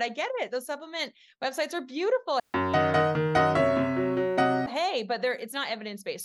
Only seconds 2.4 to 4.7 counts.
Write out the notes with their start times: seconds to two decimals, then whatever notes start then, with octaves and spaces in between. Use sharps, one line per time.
2.54 F#2
2.74 D#3 D#5 F#5
2.94 D#3 D#5 F#5
3.15 D#3
3.35 F#2 D#5 F#5
3.55 C3 C#5 E5
3.77 C3
3.96 F#3
4.17 F#3
4.38 C3 D#5 F#5